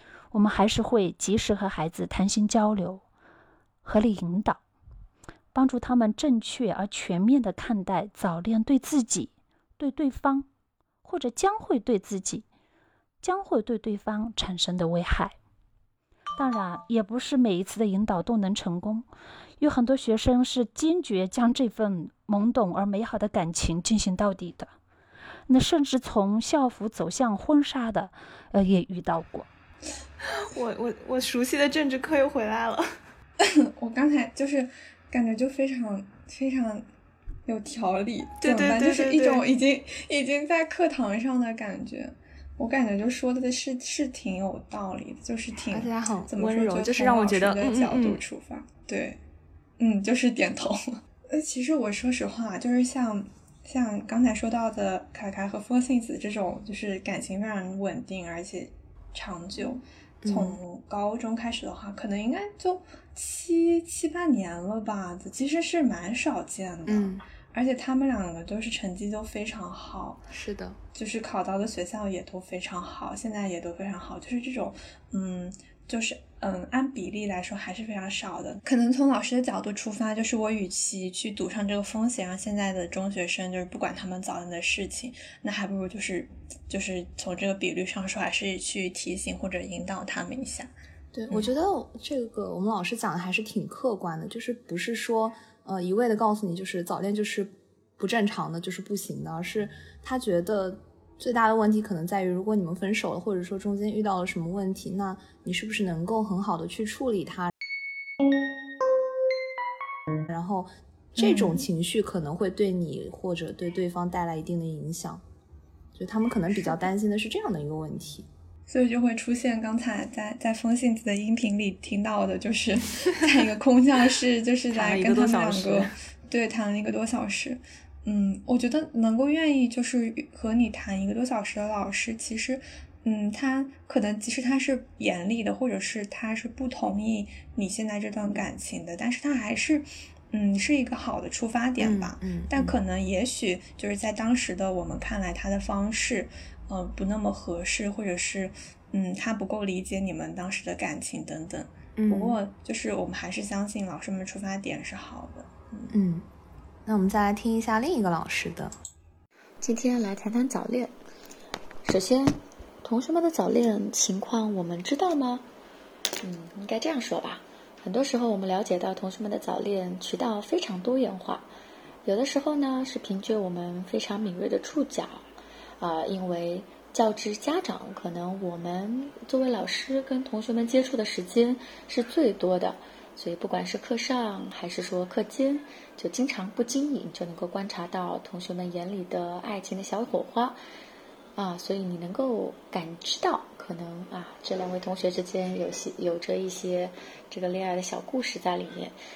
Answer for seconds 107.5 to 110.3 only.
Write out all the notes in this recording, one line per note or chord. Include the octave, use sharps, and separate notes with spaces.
C#7
C#4
A#6
C5
C7
B5
C#6
D#3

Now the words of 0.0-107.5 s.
我们还是会及时和孩子谈心交流，合理引导，帮助他们正确而全面的看待早恋对自己、对对方，或者将会对自己。将会对对方产生的危害，当然也不是每一次的引导都能成功。有很多学生是坚决将这份懵懂而美好的感情进行到底的，那甚至从校服走向婚纱的，呃，也遇到过。我我我熟悉的政治课又回来了。我刚才就是感觉就非常非常有条理，对对对，就是一种已经已经在课堂上的感觉。我感觉就说的是是挺有道理的，就是挺而且很温柔，就是让我觉得的角度出发，对，嗯，就是点头。呃，其实我说实话，就是像像刚才说到的凯凯和风信子这种，就是感情非常稳定而且长久，从高中开始的话，可能应该就七七八年了吧，其实是蛮少见的。嗯。而且他们两个都是成绩都非常好，是的，就是考到的学校也都非常好，现在也都非常好，就是这种，嗯，就是嗯，按比例来说还是非常少的。可能从老师的角度出发，就是我与其去赌上这个风险，让现在的中学生就是不管他们早恋的事情，那还不如就是就是从这个比率上说，还是去提醒或者引导他们一下。对，我觉得这个我们老师讲的还是挺客观的，就是不是说。呃，一味的告诉你就是早恋就是不正常的，就是不行的，而是他觉得最大的问题可能在于，如果你们分手了，或者说中间遇到了什么问题，那你是不是能够很好的去处理它？